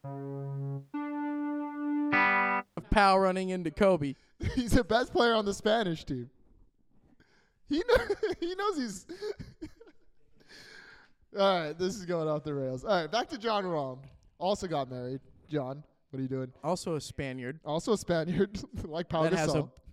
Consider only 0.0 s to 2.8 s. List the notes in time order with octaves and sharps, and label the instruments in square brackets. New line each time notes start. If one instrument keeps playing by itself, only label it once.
[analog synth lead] C#3
D4
[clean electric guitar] G3 B3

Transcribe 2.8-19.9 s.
of Pau running into Kobe. he's the best player on the Spanish team. He know, he knows he's. All right, this is going off the rails. All right, back to Jon Rahm. Also got married. Jon, what are you doing? Also a Spaniard Also a Spaniard, like Pau that has a